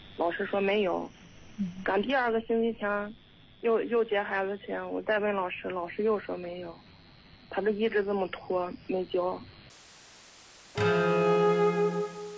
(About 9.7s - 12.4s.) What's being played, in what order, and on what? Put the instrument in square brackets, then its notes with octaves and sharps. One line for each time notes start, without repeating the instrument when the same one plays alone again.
[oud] E3 F3 [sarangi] G#4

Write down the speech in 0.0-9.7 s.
老师说没有。嗯。赶第二个星期天，又又接孩子去，我再问老师，老师又说没有。他就一直这么拖，没交。